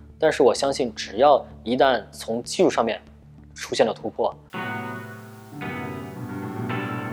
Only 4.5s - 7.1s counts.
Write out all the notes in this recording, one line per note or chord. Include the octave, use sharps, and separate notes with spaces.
A2 C3 F#3 B3 F#4
D3
F#2 A2 C3 E3 B3
G2 B2
G2
A2
G2 B2
G2 B2 G3 C4 E4 A4
A2 C3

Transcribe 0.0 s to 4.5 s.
但是我相信，只要一旦从技术上面出现了突破，